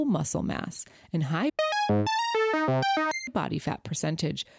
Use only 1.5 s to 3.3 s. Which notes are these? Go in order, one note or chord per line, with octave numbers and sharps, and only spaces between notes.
D#5
G#5
G#2
A5
A#5
A4
D#4
C3
G5
D#4
C7